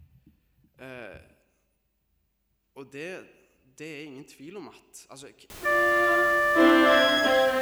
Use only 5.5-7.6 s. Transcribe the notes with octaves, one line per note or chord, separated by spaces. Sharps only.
F4 D5
C4 D4 E4 C5
E5 G#6
C4